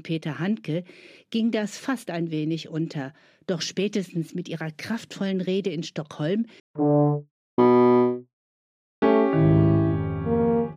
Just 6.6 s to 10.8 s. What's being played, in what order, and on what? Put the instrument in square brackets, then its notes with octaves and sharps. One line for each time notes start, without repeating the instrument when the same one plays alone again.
[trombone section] D3
[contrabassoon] B2
[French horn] A3 [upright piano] C#4 G4
[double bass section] G#1 C#2 A2 [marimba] D#3 [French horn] E4
[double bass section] F2
[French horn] A#3